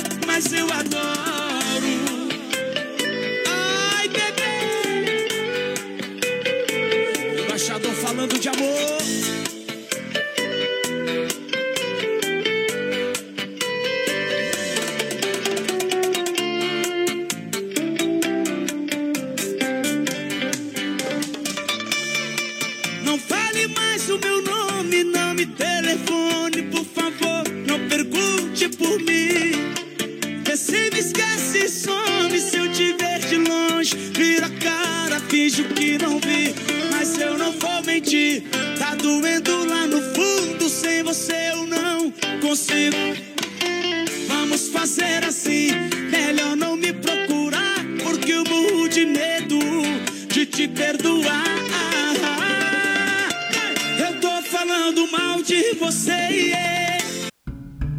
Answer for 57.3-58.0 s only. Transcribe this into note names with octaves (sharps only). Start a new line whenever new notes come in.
C#3
D3